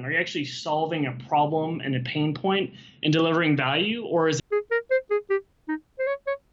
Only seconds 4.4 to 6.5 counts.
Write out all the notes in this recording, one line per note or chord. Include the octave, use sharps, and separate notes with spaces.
G#4
A#4
C5
G#4
G4
D#4
C5
C#5
C#5